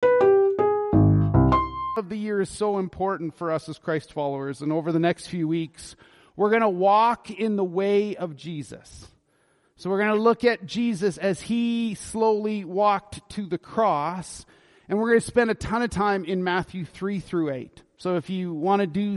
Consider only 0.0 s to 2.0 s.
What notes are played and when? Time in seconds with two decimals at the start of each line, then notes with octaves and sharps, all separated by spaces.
0.03 B4
0.21 G4
0.59 G#4
0.93 G#1
1.34 C2
1.52 C6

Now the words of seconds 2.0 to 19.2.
of the year is so important for us as Christ followers, and over the next few weeks, we're gonna walk in the way of Jesus. So we're gonna look at Jesus as he slowly walked to the cross, and we're gonna spend a ton of time in Matthew 3 through 8. So if you want to do